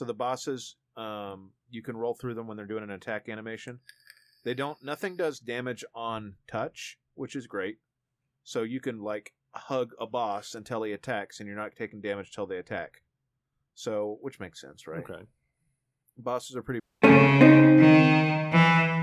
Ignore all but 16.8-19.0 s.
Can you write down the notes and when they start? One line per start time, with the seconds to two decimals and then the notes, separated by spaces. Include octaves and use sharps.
17.03 C#3 A3 C#4
17.41 C4 D#4
17.78 D#3
18.52 E3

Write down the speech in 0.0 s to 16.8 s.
the bosses, um, you can roll through them when they're doing an attack animation. They don't. Nothing does damage on touch, which is great. So you can like hug a boss until he attacks, and you're not taking damage till they attack. So, which makes sense, right? Okay. Bosses are pretty